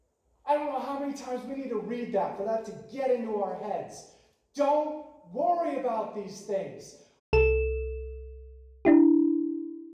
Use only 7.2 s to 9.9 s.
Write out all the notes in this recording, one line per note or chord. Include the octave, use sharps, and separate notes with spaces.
C2 A4 E7
D4 E4 G4